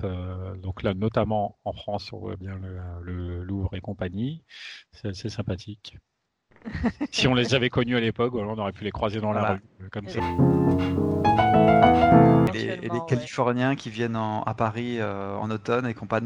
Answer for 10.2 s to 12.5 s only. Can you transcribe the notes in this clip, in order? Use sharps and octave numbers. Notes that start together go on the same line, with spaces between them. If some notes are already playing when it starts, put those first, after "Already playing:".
Already playing: F2 A5
C#3 F3 G#3 C4
F#2
D#3 G#3
A2 G#5
F#5
E3 A3 E5
F5
E2 F#5
F5
C3 E3 A3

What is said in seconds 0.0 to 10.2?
Euh, donc là, notamment en France, on voit bien le, le Louvre et compagnie. C'est assez sympathique si on les avait connus à l'époque, on aurait pu les croiser dans la rue. Euh, comme ça.